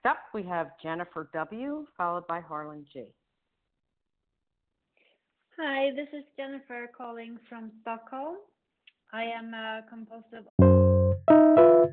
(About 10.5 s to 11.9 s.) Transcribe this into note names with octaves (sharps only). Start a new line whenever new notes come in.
F#2 C5
D#4 E5
F4 B4 E5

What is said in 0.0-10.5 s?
up, we have Jennifer W., followed by Harlan G. Hi, this is Jennifer calling from Stockholm. I am a compulsive